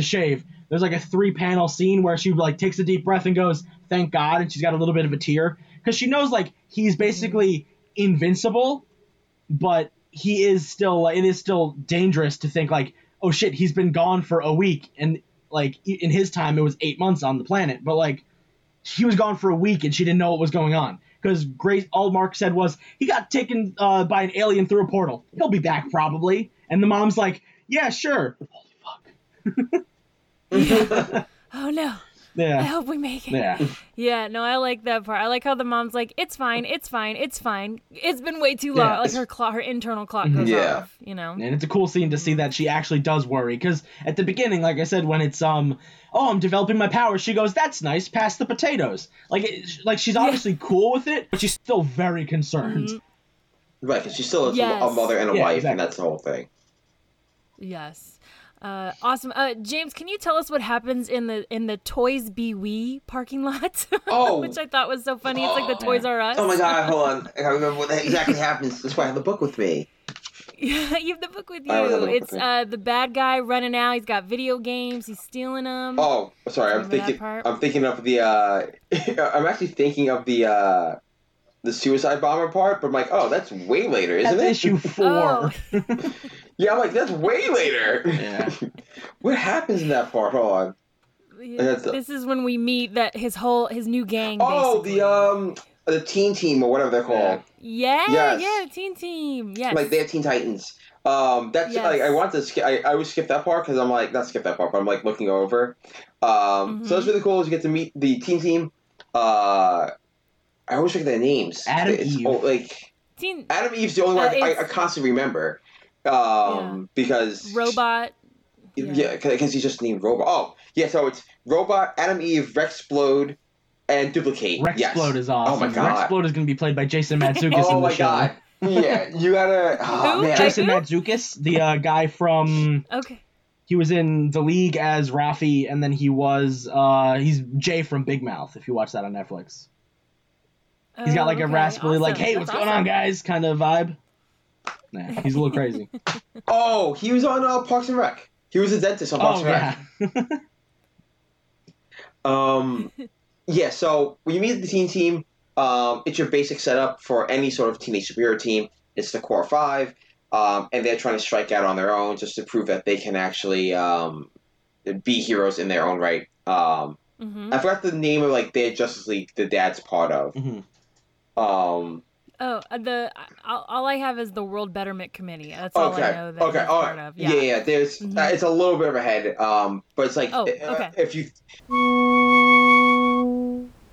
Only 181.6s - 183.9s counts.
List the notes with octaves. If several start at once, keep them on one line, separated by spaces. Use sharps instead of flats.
B3 C#6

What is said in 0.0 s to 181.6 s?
to shave. There's like a three panel scene where she like takes a deep breath and goes, thank God, and she's got a little bit of a tear because she knows like he's basically invincible, but he is still it is still dangerous to think like, oh shit, he's been gone for a week and like in his time it was eight months on the planet, but like he was gone for a week and she didn't know what was going on because Grace all Mark said was he got taken uh, by an alien through a portal. He'll be back probably, and the mom's like, yeah, sure. Holy fuck. Oh no. I hope we make it. Yeah. Yeah, no, I like that part. I like how the mom's like, "It's fine, it's fine, it's fine. It's been way too long." Yeah. Like her clock, her internal clock goes Yeah. off. You know. And it's a cool scene to see that she actually does worry because at the beginning, like I said, when it's um, oh, I'm developing my powers, she goes, "That's nice, pass the potatoes." Like, it, like she's obviously cool with it, but she's still very concerned. Mhm. Right, because she's still a, Yes. a mother and a Yeah, wife, exactly. and that's the whole thing. Yes. Uh, awesome. Uh, James, can you tell us what happens in the in the Toys Be We parking lot? Oh. which I thought was so funny. It's like the Toys R Us. Oh my god, hold on. I can't remember what exactly happens. That's why I have the book with me. Yeah, you have the book with you. Book It's with uh, the bad guy running out. He's got video games. He's stealing them. Oh, sorry. I'm thinking. I'm thinking of the. uh I'm actually thinking of the. uh the suicide bomber part, but I'm like, oh, that's way later, isn't That's it? issue four. Oh. Yeah, I'm like, that's way later. Yeah. what happens in that part? Hold on. Yeah, That's this is when we meet that his whole his new gang. Oh, basically. the um, the teen team or whatever they're called. yeah, Yes. yeah, the Teen Team. Yes, Like they have Teen Titans. Um, that's Yes. like I want to skip. I, I always skip that part because I'm like not skip that part, but I'm like looking over. Um, so that's Mhm. really cool. Is you get to meet the Teen Team. Uh, I always forget their names. Atom it's, Eve. oh, like Teen Atom Eve's the only Uh, one I, I, I constantly remember. Um, because Robot. Yeah, because he's just named Robot. Oh, yeah. So it's Robot, Atom Eve, Rex Splode, and Duplicate. yes. Rex Splode is awesome. Oh my god. Rex Splode is going to be played by Jason Mantzoukas Oh in the my show. god. Yeah, you gotta. Oh, Who? man. Jason Who? Mantzoukas, the uh, guy from Okay. he was in the league as Rafi, and then he was uh, he's Jay from Big Mouth. If you watch that on Netflix, he's got Oh, like a okay, raspberry, like "Hey, That's what's going on, guys?" kind of vibe. Nah, he's a little crazy. Oh, he was on uh, Parks and Rec. He was a dentist on Parks oh and Rec. yeah, Um, yeah. So when you meet the teen team, um, it's your basic setup for any sort of teenage superhero team. It's the core five, um, and they're trying to strike out on their own just to prove that they can actually um, be heroes in their own right. Um, Mhm. I forgot the name of like their Justice League. The dad's part of. Mhm. Um, Oh, uh, the all, all I have is the World Betterment Committee. That's all okay. I know that okay. he's Oh, yeah. Yeah. yeah. There's. Mhm. Uh, it's a little bit of a head. Um, but it's like Oh, uh, okay. if you.